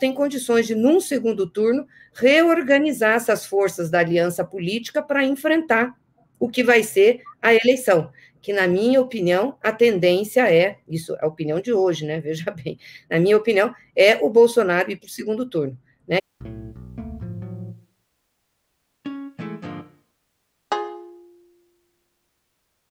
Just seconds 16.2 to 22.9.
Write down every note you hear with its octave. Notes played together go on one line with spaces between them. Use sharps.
B1 A2
B1
E1 C#2 A3 A#3
G1 A2 F3
A2 F3 F#3
C#4
E3 G#3 A3 E4
F2 G#2 D3 F3 G#3 A#3
F4 G#4